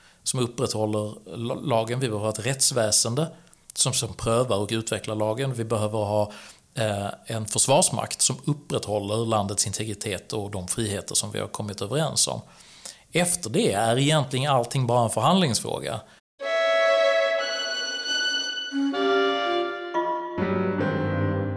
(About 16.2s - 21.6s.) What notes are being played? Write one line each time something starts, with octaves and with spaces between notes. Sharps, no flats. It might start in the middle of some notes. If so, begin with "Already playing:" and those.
C#5 E5
F#6
F#6
C#4
G4 D5 F5
F4
F4 D#5 C#6
G2 F#3 G3
G#2 D#3 C4